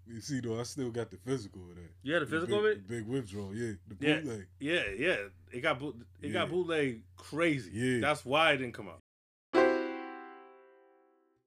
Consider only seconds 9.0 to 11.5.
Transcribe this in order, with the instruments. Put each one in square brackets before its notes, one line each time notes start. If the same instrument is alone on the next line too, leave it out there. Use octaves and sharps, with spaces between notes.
[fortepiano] C4 E4 F#4 G4 C5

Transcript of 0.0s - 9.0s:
You see, though, I still got the physical of that. You had The physical big, of it? Big withdrawal. Yeah, the bootleg. Yeah, yeah. It got boot, it got bootleg crazy. Yeah. That's why it didn't come out.